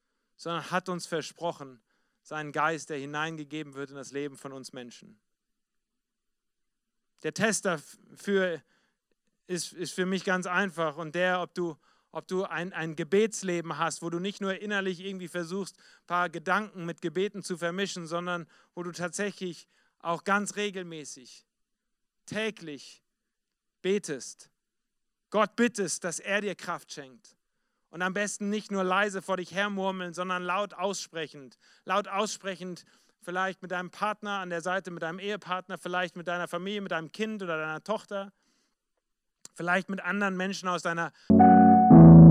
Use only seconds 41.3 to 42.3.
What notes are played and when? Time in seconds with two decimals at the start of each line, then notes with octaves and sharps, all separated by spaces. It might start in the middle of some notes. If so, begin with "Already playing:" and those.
Already playing: F#2 F#3 A3
41.39 F#5
41.90 E2 E3 A3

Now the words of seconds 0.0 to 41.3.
sondern hat uns versprochen, seinen Geist, der hineingegeben wird in das Leben von uns Menschen. Der Test dafür ist, ist, für mich ganz einfach. Und der, ob du, ob du ein, ein Gebetsleben hast, wo du nicht nur innerlich irgendwie versuchst, ein paar Gedanken mit Gebeten zu vermischen, sondern wo du tatsächlich auch ganz regelmäßig, täglich betest Gott bittest, dass er dir Kraft schenkt. Und am besten nicht nur leise vor dich hermurmeln, sondern laut aussprechend. Laut aussprechend, vielleicht mit deinem Partner an der Seite, mit deinem Ehepartner, vielleicht mit deiner Familie, mit deinem Kind oder deiner Tochter, vielleicht mit anderen Menschen aus deiner